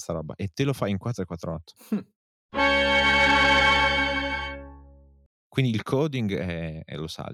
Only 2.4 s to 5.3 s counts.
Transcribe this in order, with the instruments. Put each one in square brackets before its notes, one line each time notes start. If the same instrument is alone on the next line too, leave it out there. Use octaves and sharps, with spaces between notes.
[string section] C#2 C#4 C#5 A5 G6 C#7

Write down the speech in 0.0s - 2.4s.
sta roba e te lo fai in 448. Hm.